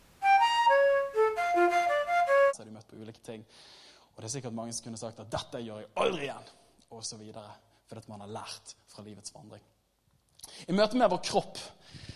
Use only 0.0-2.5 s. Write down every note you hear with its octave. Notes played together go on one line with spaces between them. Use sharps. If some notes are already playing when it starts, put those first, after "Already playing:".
G5
A#5
C#5
A4
F5
F4
F5
D5
F5
C#5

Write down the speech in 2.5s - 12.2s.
så har de møtt på ulike ting. Og det er sikkert mange som kunne sagt at 'dette gjør jeg aldri igjen', videre. Fordi man har lært fra livets vandring. I møte med vår kropp